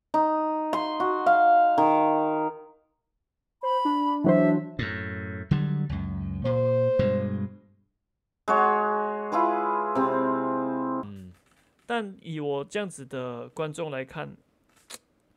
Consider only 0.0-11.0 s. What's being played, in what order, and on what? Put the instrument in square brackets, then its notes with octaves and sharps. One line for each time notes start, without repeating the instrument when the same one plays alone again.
[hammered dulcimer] D#4
C6
F#4
F5
D#3
[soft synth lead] C5 [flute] B5
[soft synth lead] D4
[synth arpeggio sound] E3 F#3 C5 [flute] E5
[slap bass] F#2 A2
D3 F#3 G3
C#2 F#2
[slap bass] A#2 [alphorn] C5
[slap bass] G2 B2 G#3
[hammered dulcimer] G#3 F#4 C#5
E4 F4 G#4 B4
C3 C4